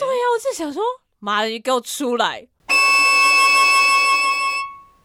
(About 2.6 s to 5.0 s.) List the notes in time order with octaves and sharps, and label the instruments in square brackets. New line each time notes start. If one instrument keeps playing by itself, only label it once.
[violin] C#6 E7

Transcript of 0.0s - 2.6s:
对呀，我就想说，妈的，你给我出来！